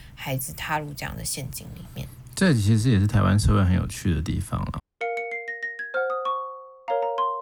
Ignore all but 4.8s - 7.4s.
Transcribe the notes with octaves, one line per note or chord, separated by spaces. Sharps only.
A#4 F5 C#7
C#7
C7
A#6
A#6
G#6
C5 F#5 F6
D#6
C#6
A#4 C#5 F5 A#5
A#5
C6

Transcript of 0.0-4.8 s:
孩子踏入这样的陷阱里面。这其实也是台湾社会很有趣的地方了。